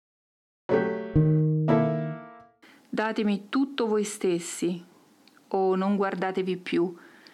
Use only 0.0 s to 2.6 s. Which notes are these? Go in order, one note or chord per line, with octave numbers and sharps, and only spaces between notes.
F#3 A3 G4
D#3
A#3 E4 A4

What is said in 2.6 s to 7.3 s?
datemi tutto voi stessi. Oh, non guardatevi più,